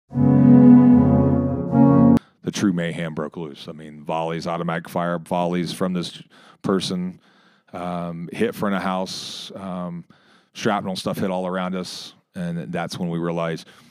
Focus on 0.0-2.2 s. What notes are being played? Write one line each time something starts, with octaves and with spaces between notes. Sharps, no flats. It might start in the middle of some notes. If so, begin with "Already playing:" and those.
F#2 C#3 G#3 B3
F2 C#3
F2 C#3 A#3 C#4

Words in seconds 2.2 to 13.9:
the true mayhem broke loose. I mean, volleys, automatic fire volleys from this person um, hit front of house, um, shrapnel stuff hit all around us, and that's when we realized